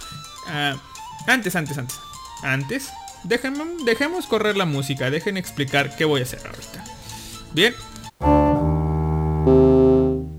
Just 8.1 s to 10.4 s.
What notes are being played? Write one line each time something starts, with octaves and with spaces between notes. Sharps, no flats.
D2 D4
D#2
C3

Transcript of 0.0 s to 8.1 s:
Ah, antes, antes, antes. Antes, déjenme- dejemos correr la música. Dejen explicar qué voy a hacer ahorita. Bien,